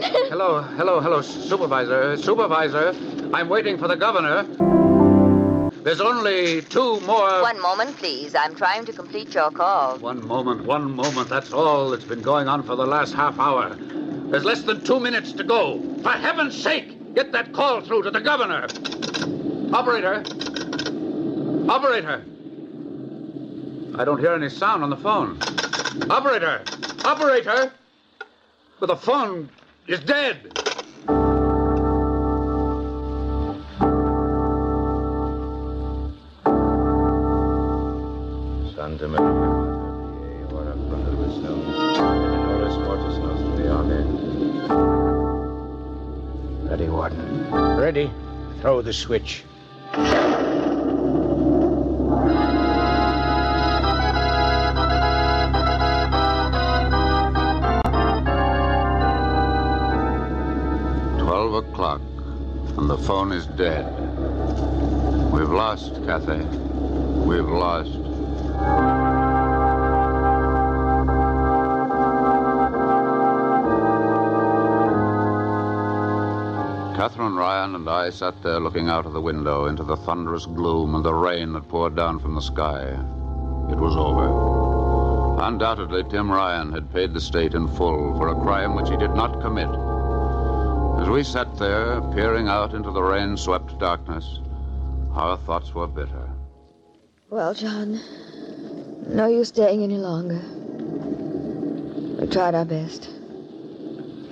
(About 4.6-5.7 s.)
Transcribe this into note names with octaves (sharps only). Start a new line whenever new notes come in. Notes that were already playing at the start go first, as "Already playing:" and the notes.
Already playing: G2 E3 G3 C4 E4 F4
E4
D4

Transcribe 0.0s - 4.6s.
then. Hello, hello, hello, supervisor. Supervisor, I'm waiting for the governor.